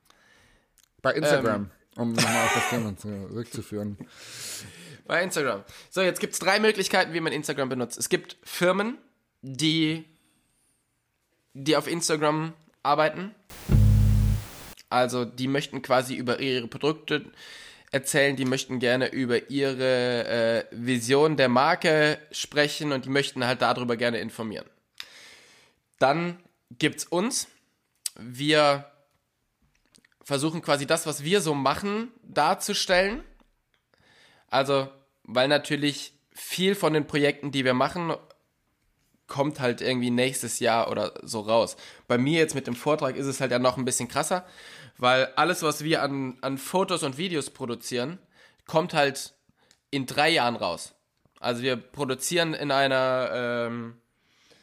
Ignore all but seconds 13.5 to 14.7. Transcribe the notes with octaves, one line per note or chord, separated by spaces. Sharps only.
G#1 C#3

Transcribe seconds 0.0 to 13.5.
Bei Instagram, um nochmal auf das Thema zurückzuführen. Bei Instagram. So, jetzt gibt's drei Möglichkeiten, wie man Instagram benutzt. Es gibt Firmen, die, die auf Instagram arbeiten.